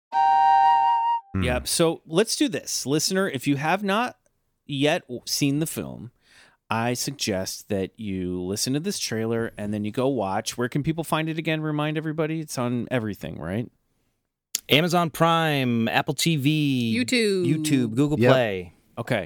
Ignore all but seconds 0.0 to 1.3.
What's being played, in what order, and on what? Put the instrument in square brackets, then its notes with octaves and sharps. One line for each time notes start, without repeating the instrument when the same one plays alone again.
[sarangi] G5 [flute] A#5